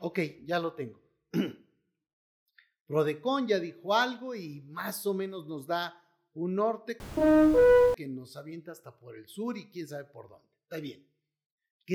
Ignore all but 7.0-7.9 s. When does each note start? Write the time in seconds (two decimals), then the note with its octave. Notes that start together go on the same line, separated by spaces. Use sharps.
7.17 D#4
7.54 B4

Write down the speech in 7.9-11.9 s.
que nos avienta hasta por el sur y quién sabe por dónde. Está bien. ¿Qué